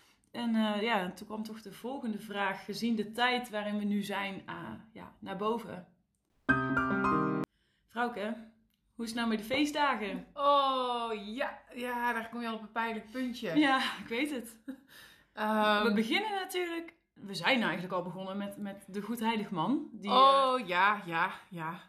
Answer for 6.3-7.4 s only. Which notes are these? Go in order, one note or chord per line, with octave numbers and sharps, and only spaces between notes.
C3 D#6 G6
C3
D6 F6
G3
C6 D#6
D#3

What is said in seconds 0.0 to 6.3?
En eh, ja, toen kwam toch de volgende vraag. Gezien de tijd waarin we nu zijn, ah, ja, naar boven.